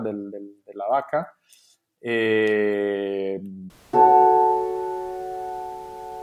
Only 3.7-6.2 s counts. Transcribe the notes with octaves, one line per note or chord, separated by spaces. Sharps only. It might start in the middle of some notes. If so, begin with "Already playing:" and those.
F#4 A4 C#5